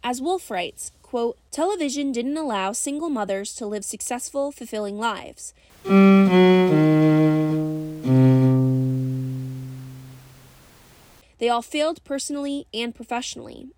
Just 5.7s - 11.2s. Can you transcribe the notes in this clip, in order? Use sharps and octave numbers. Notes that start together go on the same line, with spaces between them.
G3
F#3
D#3
C3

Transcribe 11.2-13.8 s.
They all failed personally and professionally.